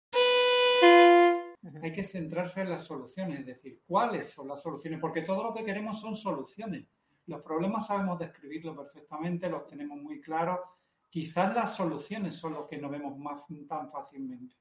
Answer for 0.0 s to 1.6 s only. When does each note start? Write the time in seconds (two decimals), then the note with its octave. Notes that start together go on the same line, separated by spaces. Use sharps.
0.15 B4
0.82 F4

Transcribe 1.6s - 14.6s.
Hay que centrarse en las soluciones, es decir, cuáles son las soluciones, porque todo lo que queremos son soluciones. Los problemas sabemos describirlo perfectamente, los tenemos muy claros, quizás las soluciones son los que no vemos más tan fácilmente.